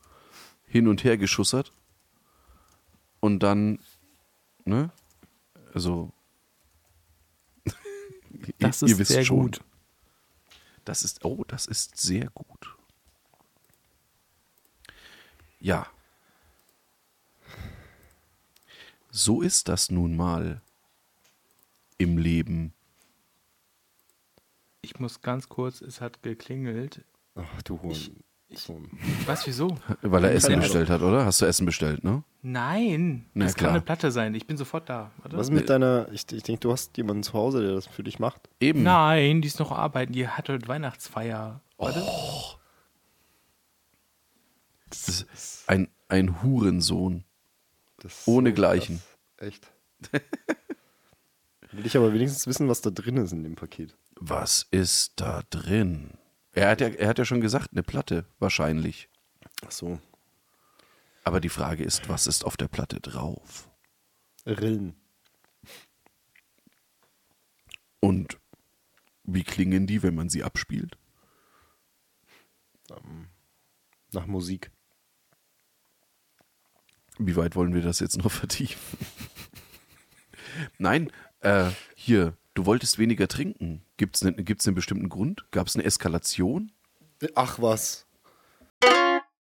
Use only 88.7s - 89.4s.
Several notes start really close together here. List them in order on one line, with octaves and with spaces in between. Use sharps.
B3 G4 F4 C#4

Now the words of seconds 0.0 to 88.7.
hin und her geschussert. Und dann, ne? Also, Das ist sehr schon. gut. Das ist, oh, das ist sehr gut. Ja. So ist das nun mal im Leben. Ich muss ganz kurz, es hat geklingelt. Ach, du Huren. So. Was, wieso? Weil er Essen bestellt hat, oder? Hast du Essen bestellt, ne? Nein, Na das klar. kann eine Platte sein. Ich bin sofort da. Warte. Was ist mit deiner. Ich, ich denke, du hast jemanden zu Hause, der das für dich macht. Eben. Nein, die ist noch arbeiten. Die hat heute Weihnachtsfeier. Warte. Das ist ein, ein Hurensohn. Das ist Ohne so. Echt. Will ich aber wenigstens wissen, was da drin ist in dem Paket. Was ist da drin? Er hat, ja, er hat ja schon gesagt, eine Platte, wahrscheinlich. Ach so. Aber die Frage ist, was ist auf der Platte drauf? Rillen. Und wie klingen die, wenn man sie abspielt? Nach Musik. Wie weit wollen wir das jetzt noch vertiefen? Nein, äh, hier, du wolltest weniger trinken. Gibt es einen, gibt's einen bestimmten Grund? Gab es eine Eskalation? Ach was.